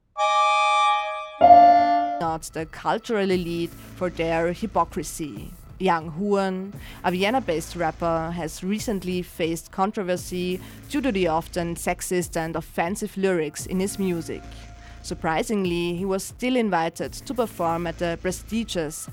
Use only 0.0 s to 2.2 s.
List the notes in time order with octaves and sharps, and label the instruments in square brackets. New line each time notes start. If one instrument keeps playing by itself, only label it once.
[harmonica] D#5 G#5 D6
[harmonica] D4 [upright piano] F5